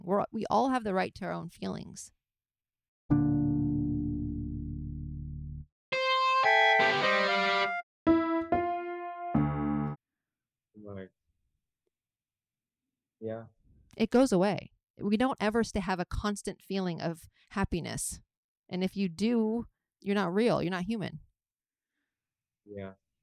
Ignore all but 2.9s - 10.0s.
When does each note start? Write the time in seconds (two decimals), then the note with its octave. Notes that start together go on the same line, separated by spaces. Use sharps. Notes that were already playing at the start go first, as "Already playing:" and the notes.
3.10 D1 A#2 D3 D4
5.93 C5
6.44 A4 E5 G5 G#5
6.80 B3 G4
7.02 G3 C5 D#5
7.28 F5
8.07 E4
8.52 F4
9.34 D2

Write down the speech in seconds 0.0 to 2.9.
We're, we all have the right to our own feelings.